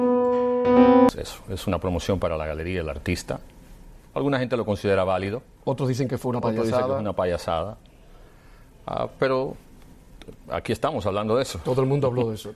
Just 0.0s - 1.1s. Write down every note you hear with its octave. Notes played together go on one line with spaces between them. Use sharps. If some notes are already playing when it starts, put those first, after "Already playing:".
Already playing: B3
B3
C4